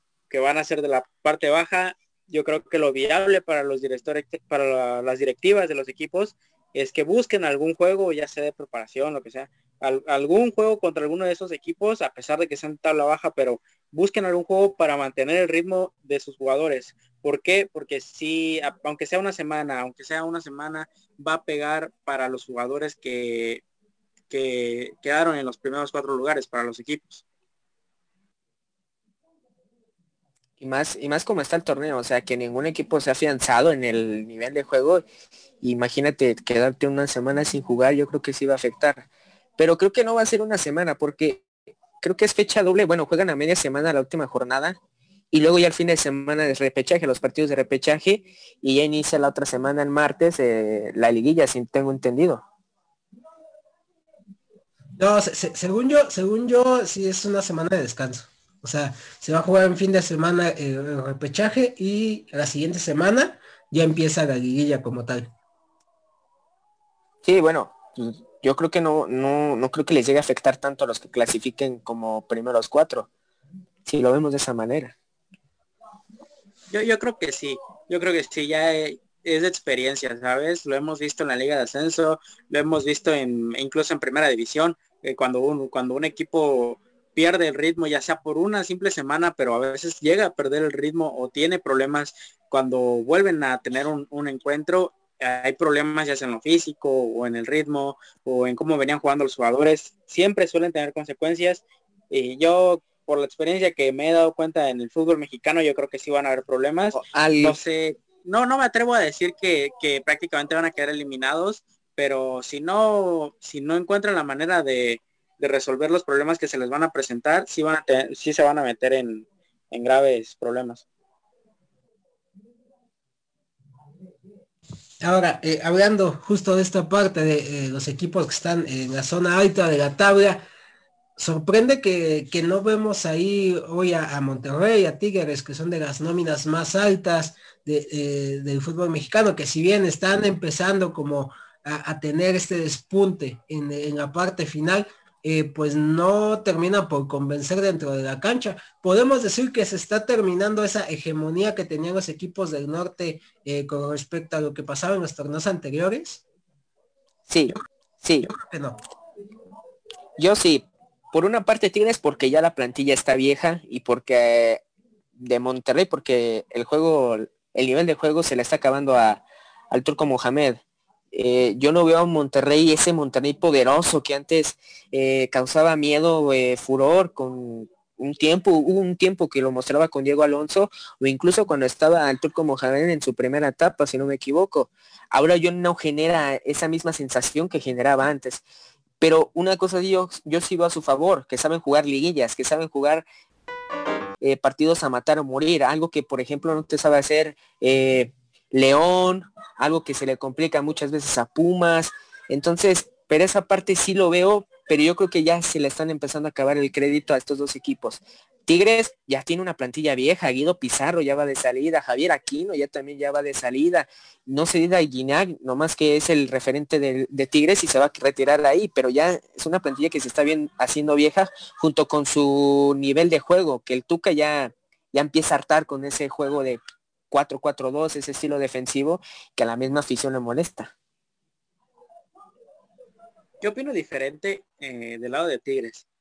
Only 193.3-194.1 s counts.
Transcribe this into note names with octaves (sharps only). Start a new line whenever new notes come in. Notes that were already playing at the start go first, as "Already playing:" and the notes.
B4
D4 B4 C#5 D5
G#3 C#4 D#4 G4 A#4 C5
G2